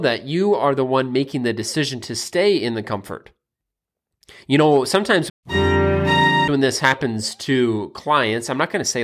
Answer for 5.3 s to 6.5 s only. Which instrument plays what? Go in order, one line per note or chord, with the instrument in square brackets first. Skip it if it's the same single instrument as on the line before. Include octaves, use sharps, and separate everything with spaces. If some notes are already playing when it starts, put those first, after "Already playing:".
[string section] F2 D3 G3 A#5
A#5